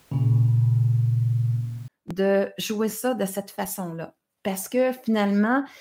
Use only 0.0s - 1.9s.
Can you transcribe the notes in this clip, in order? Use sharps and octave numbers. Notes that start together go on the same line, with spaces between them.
A#2 C#3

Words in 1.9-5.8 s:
de jouer ça de cette façon-là parce que finalement,